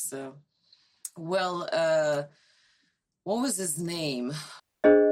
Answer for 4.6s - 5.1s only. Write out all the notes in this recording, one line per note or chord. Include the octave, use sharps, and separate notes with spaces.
D4 G#4 C5 D#5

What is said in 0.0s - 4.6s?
So, well, uh, what was his name?